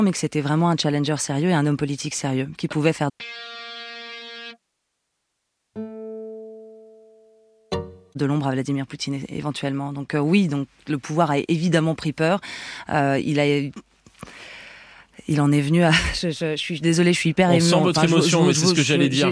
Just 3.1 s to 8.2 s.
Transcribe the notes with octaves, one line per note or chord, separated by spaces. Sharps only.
A#3
A3
F#2 D5 A#5